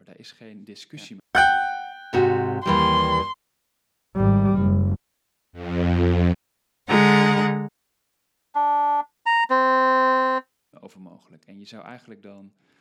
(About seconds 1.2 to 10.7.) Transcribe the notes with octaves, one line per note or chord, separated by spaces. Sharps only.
F#5 G5 F#6 G6
G#2 C3 F#4
D#2 E3 G3 C6
G#1 G3
F#1
F2
D3 G#3 F#5 A#5
D4
A#5
C4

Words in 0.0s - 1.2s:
Daar is geen discussie ja.